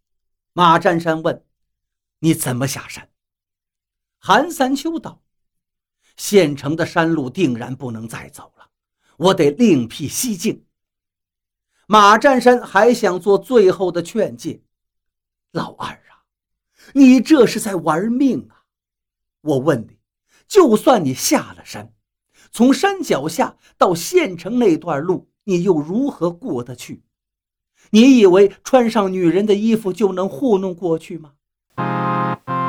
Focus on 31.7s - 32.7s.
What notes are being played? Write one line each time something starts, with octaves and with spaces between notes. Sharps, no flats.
C3 F3 G#3 D#4
C3 F3 C4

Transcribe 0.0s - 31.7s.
马占山问：“你怎么下山？”韩三秋道：“县城的山路定然不能再走了。”我得另辟蹊径。马占山还想做最后的劝诫：“老二，你这是在玩命啊！我问你，就算你下了山，从山脚下到县城那段路，你又如何过得去？你以为穿上女人的衣服就能糊弄过去吗？